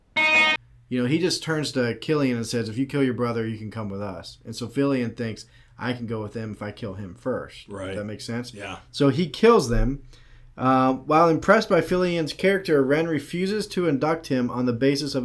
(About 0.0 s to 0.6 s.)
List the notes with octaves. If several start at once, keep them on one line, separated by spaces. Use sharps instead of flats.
D#4
D#4